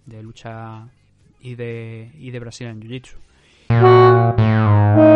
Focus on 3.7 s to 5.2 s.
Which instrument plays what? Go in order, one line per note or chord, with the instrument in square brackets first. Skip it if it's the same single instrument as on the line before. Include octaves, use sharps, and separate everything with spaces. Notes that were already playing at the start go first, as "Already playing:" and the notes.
Already playing: [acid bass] A#2
[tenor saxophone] F#4
[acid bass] A2
G#2
[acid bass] A2 [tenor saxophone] D#4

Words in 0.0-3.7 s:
De lucha y de, y de Brasil en Jiu-Jitsu.